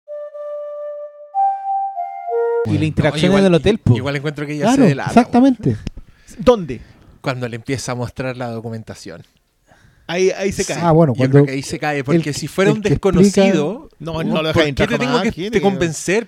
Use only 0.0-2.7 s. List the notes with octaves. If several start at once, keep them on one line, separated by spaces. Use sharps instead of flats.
D5
D5
G5
F5
A#4